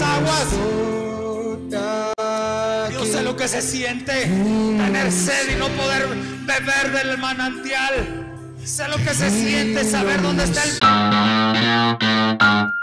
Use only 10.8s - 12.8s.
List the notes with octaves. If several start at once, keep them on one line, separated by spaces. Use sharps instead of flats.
G#2 E6
G#2
A2
A2
A#2
A2
G#2 F6